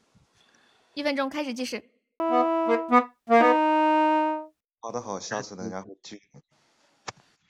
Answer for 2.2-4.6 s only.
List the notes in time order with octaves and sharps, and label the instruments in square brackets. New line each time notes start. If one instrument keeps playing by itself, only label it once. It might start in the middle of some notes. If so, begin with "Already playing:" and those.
Already playing: [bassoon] E4
[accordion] B3
A#3
B3
A#3
[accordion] B3 [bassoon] D#4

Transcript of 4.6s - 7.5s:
好的好，下次人家会记。